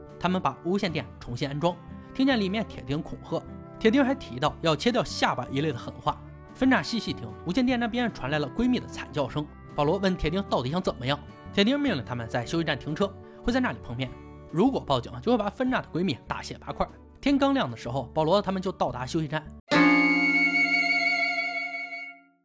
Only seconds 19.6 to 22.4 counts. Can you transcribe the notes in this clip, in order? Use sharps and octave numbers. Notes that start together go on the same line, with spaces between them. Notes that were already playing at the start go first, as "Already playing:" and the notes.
F3 C#4 D4 F5 C#7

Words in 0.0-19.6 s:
他们把无线电重新安装，听见里面铁钉恐吓，铁钉还提到要切掉下巴一类的狠话。芬娜细细听，无线电那边传来了闺蜜的惨叫声。保罗问铁钉到底想怎么样，铁钉命令他们在休息站停车，会在那里碰面。如果报警，就会把芬娜的闺蜜大卸八块。天刚亮的时候，保罗他们就到达休息站。